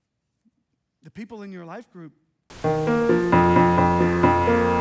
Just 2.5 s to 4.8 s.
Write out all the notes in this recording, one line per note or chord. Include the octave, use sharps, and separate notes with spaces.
D#3
A#3
F3
F2
F2
F2
F3
F2
A#3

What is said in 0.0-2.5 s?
the people in your life group